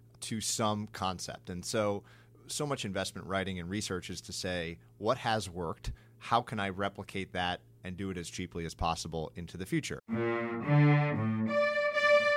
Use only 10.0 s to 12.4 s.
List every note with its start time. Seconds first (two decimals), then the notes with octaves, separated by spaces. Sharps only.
10.13 A#2
10.65 D3
11.16 A2
11.50 D5
11.94 D5